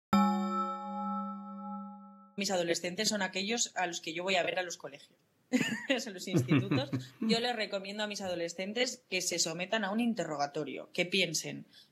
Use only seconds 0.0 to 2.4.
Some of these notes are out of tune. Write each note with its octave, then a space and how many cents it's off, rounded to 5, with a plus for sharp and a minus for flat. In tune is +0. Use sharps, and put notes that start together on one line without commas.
G3 +30 G#5 +0 E6 +0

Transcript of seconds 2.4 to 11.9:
mis adolescentes son aquellos a los que yo voy a ver a los colegios en los institutos, yo les recomiendo a mis adolescentes que se sometan a un interrogatorio, que piensen